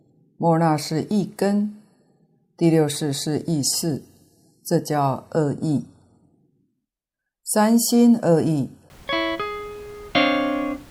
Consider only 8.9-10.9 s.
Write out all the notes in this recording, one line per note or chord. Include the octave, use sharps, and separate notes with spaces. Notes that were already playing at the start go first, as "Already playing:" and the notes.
E4 C#5
G#4
C4 D4 C5 C#5 D#5 F5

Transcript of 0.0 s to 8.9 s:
莫那是意根，第六识是意识。这叫二意，三心二意